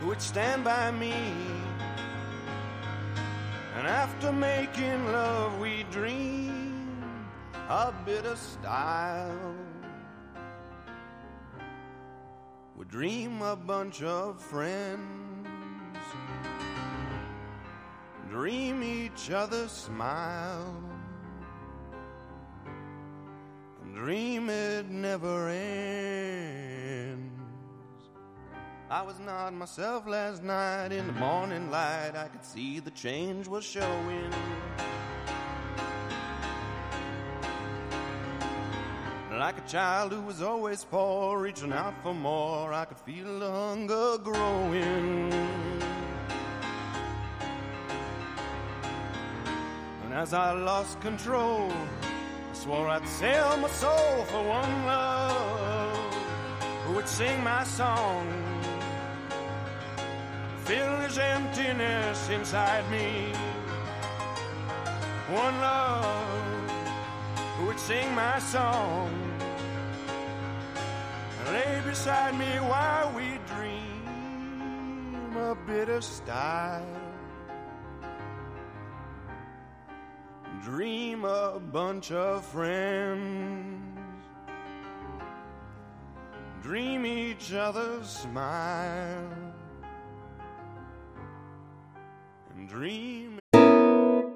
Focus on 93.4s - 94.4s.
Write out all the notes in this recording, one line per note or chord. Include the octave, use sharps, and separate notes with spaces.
B3 C#4 E4 A#4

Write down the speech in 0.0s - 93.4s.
would stand by me. And after making love, we dream a bit of style. We dream a bunch of friends dream each other smile. Dream it never ends. I was not myself last night in the morning light. I could see the change was showing. Like a child who was always poor, reaching out for more, I could feel the hunger growing. And as I lost control, swore I'd sell my soul for one love who would sing my song, fill this emptiness inside me. One love who would sing my song lay beside me while we dream a bitter style. Dream a bunch of friends. Dream each other's smile. And dream